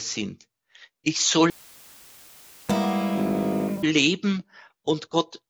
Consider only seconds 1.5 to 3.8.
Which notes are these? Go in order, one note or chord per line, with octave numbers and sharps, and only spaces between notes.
G3 G#3 A#3 B3 E4
G#1